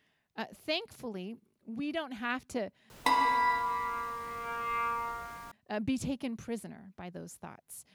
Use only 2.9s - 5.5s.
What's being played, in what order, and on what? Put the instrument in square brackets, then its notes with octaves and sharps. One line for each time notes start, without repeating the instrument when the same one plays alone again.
[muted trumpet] A#3 [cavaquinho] B5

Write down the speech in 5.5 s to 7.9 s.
uh, be taken prisoner by those thoughts.